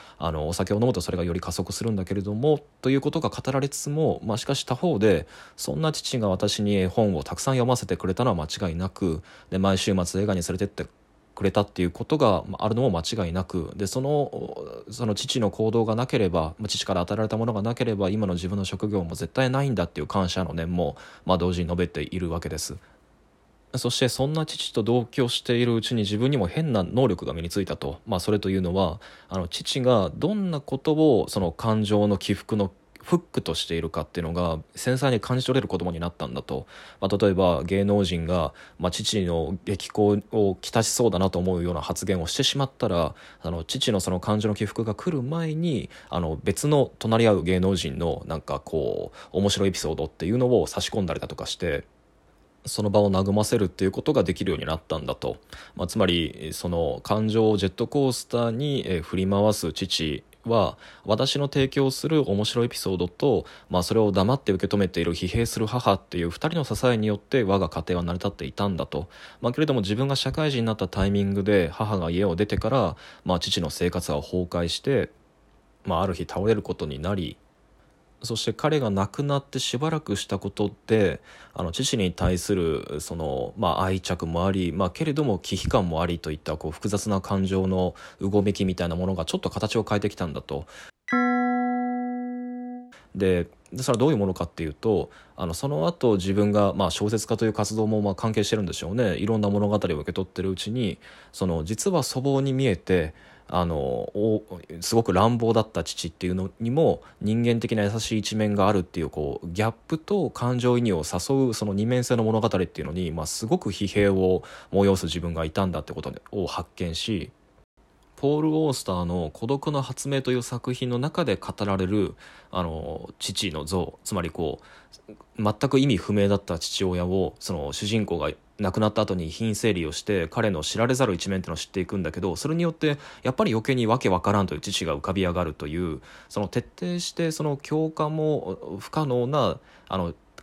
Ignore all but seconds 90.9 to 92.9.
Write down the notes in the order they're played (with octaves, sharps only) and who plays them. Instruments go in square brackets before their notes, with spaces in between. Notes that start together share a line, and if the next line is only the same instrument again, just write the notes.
[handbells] B3 G#6 B6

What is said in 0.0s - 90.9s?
あのお酒を飲むとそれがより加速するんだけれどもということが語られつつも、まあ、しかし他方でそんな父が私に絵本をたくさん読ませてくれたのは間違いなくで毎週末映画に連れてってくれたっていうことがあるのも間違いなくでそのその父の行動がなければ父から与えられたものがなければ今の自分の職業も絶対ないんだっていう感謝の念も、まあ、同時に述べているわけです。そしてそんな父と同居しているうちに自分にも変な能力が身についたと。まあそれというのは、あの父がどんなことをその感情の起伏のフックとしているかっていうのが繊細に感じ取れる子供になったんだと、まあ、例えば芸能人が、まあ、父の激高をきたしそうだなと思うような発言をしてしまったらあの父のその感情の起伏が来る前にあの別の隣り合う芸能人のなんかこう面白いエピソードっていうのを差し込んだりだとかしてその場を和ませるっていうことができるようになったんだと、まあ、つまりその感情をジェットコースターに振り回す父は私の提供する面白いエピソードと、まあ、それを黙って受け止めている疲弊する母っていう2人の支えによって我が家庭は成り立っていたんだと、まあ、けれども自分が社会人になったタイミングで母が家を出てから、まあ、父の生活は崩壊して、まあ、ある日倒れることになりそして彼が亡くなってしばらくしたことであの父に対するその、まあ、愛着もあり、まあ、けれども危機感もありといったこう複雑な感情のうごめきみたいなものがちょっと形を変えてきたんだと。